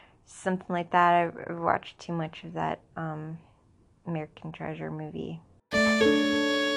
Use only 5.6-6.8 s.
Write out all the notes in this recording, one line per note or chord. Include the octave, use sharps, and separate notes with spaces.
A3 D5
D4 A4 C#5